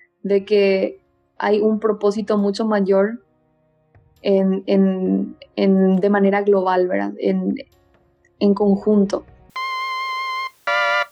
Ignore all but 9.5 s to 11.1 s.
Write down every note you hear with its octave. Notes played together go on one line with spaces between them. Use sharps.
C6
D5 F5 B5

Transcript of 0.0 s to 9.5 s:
de que hay un propósito mucho mayor en, en- en- de manera global, ¿verdad? En, en conjunto,